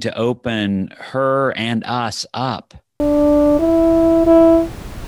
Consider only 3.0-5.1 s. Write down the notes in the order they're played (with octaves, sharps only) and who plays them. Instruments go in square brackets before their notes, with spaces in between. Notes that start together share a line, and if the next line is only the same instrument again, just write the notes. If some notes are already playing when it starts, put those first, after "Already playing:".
Already playing: [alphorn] D4
E4
E4